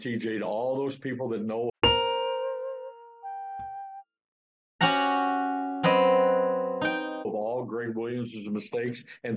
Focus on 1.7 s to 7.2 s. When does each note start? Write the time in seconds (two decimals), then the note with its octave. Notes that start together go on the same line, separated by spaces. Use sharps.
1.83 A#4 C5 F7
3.23 G5
4.81 C#4 F#4 G4 F#5 A#5
5.83 F#3 C4 B4 D#5
6.81 D#4 G5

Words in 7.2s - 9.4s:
of all Greg Williams' mistakes, and